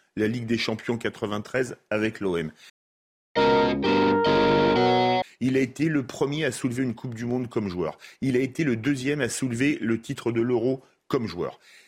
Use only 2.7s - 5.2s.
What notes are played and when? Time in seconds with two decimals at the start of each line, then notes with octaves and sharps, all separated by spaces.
3.37 C#2 B3 F#4 A#4 D#5
3.84 G2 B3 F#4 G4 A#4
4.26 G1 F4 G#4 D#5
4.76 B2 C#5 F#5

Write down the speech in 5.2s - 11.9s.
Il a été le premier à soulever une Coupe du Monde comme joueur. Il a été le deuxième à soulever le titre de l'Euro comme joueur.